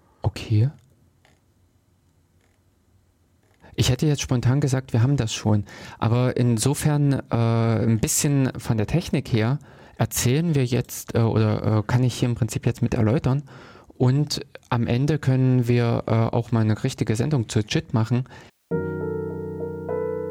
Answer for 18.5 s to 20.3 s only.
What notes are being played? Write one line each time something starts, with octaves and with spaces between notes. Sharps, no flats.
F#2 D#3 F#3 A#4
A4
A4
A#4
A4 B4